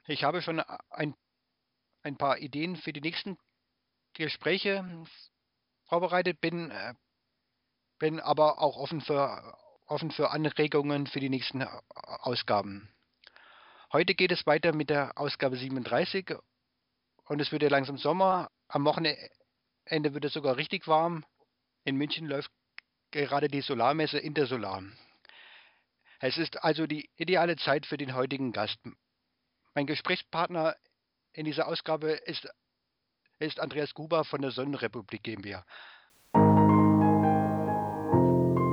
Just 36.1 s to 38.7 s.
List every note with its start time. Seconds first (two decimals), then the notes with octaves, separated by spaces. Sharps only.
36.34 G#1 G#2 D#3 A#5
36.57 A#5
36.69 C6
36.79 A#5
37.01 G#5
37.23 G5
37.68 G#5
38.08 G#5
38.12 F2 C3 F3 A#5
38.57 C6